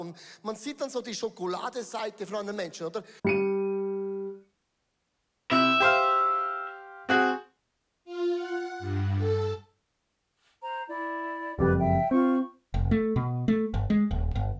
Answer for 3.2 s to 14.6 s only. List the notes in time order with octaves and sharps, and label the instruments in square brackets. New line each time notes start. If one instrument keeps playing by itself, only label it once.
[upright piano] G3 C#7 D#7
[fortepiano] C3 E4 [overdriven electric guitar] E5
[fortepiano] G4 C5 F5
C4 F#4 G#4
[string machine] F4
F#5
G2
A4
[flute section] C5 A#5
E4 D5
[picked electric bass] F#1 F2 G3 [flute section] G4 B4 D5
[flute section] E5 G5
[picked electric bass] C4 [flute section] F4 C#6
[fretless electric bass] F1
A3
B2
A3
G1
G#3
D#1
G1